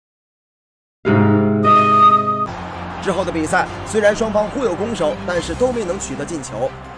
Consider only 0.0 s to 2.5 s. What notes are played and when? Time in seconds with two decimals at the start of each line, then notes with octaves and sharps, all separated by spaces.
1.05 G#2 C3 F5
1.65 D#5 E5 D#6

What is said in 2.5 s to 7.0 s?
之后的比赛虽然双方互有攻守，但是都没能取得进球。